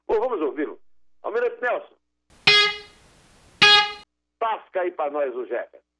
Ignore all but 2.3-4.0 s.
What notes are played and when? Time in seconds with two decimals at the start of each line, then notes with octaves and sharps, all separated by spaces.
2.48 G#4
3.63 G#4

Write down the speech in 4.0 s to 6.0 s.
tasca aí para nós o Jefferson.